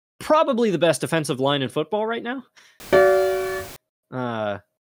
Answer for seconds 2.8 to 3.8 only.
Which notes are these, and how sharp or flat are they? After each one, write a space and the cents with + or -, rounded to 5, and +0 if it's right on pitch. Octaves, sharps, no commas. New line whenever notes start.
F#4 +25 D5 -30 F5 -5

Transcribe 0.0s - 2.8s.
probably the best defensive line in football right now,